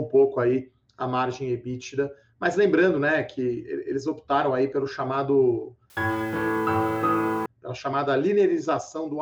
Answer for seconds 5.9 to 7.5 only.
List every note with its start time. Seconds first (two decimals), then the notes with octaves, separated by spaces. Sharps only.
5.97 A2 G#6
6.33 E3 A3
6.67 A2 E6
7.03 E3 A3 D#6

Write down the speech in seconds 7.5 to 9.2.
pela chamada linearização do